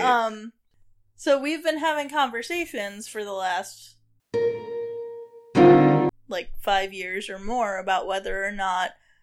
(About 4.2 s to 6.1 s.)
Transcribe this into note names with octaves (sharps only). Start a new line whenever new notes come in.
A#4
D3 D#3 G3 C4 D#4 F4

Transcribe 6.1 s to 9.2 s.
like five years or more about whether or not